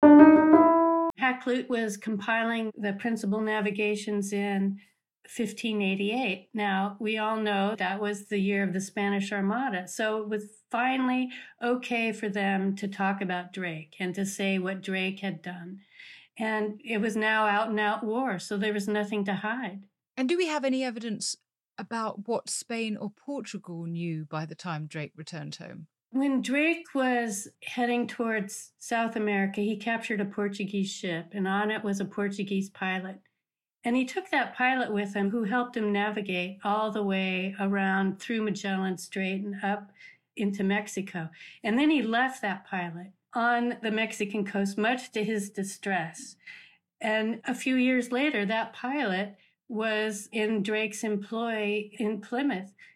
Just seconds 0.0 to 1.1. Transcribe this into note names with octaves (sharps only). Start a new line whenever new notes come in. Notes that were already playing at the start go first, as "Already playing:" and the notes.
D4
D#4
D#4
E4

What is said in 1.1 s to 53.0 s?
Hakluyt was compiling the principal navigations in 1588. Now, we all know that was the year of the Spanish Armada. So it was finally okay for them to talk about Drake and to say what Drake had done. And it was now out and out war, so there was nothing to hide. And do we have any evidence about what Spain or Portugal knew by the time Drake returned home? When Drake was heading towards South America, he captured a Portuguese ship, and on it was a Portuguese pilot. And he took that pilot with him who helped him navigate all the way around through Magellan Strait and up into Mexico. And then he left that pilot on the Mexican coast, much to his distress. And a few years later, that pilot was in Drake's employ in Plymouth.